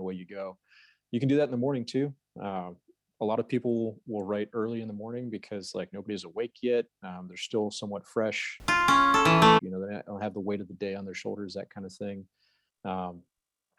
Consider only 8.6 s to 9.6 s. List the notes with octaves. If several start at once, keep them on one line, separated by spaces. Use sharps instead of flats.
F4
C#4
A4
E3
A3